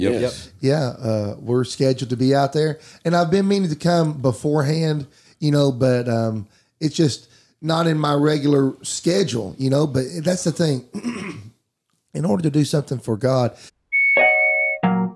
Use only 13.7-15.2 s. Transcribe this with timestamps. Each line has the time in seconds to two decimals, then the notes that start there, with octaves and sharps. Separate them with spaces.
13.93 C#7
14.17 C#5 D#5 F#5
14.83 A#2 F#3 A#3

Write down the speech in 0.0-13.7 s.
Yep. Yes. Yeah, uh, we're scheduled to be out there, and I've been meaning to come beforehand, you know, but um, it's just not in my regular schedule, you know. But that's the thing. in order to do something for God,